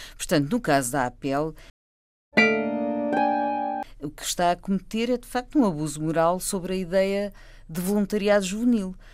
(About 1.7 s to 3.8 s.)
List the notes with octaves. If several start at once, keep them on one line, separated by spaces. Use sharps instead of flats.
A3 A#3 D4 D#5 F5 B6 D7
G5 G#5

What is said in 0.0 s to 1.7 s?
Portanto, no caso da APEL,